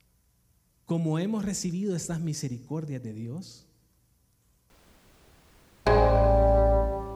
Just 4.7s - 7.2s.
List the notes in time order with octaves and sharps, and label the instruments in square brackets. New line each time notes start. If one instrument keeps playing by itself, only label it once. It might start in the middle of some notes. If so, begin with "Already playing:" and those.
[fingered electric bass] A1 [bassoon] G3 [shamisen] G#3 C5